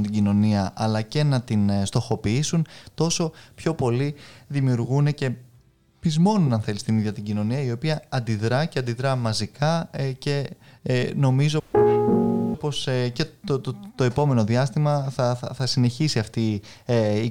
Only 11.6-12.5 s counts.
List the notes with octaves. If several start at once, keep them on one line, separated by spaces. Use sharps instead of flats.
A#2 G#4
F#3 A#3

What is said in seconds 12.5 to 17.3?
πως ε, και το, το, το, επόμενο διάστημα θα, θα, θα συνεχίσει αυτή η